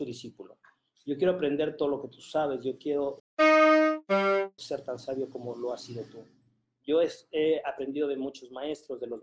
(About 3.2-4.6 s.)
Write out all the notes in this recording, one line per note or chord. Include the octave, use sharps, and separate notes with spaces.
D#4
G3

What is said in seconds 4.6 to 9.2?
ser tan sabio como lo has sido tú. Yo he aprendido de muchos maestros, de los